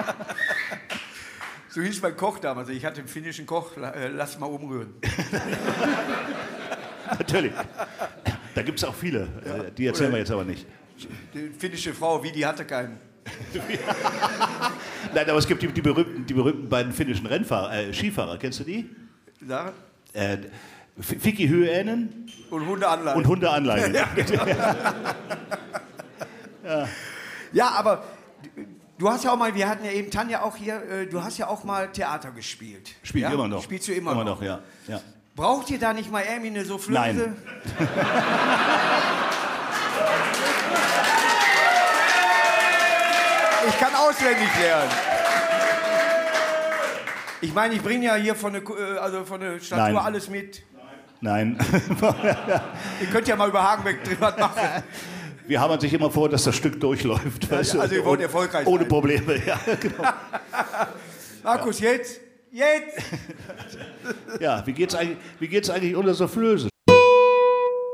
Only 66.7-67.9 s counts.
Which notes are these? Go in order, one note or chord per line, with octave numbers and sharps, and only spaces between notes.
B4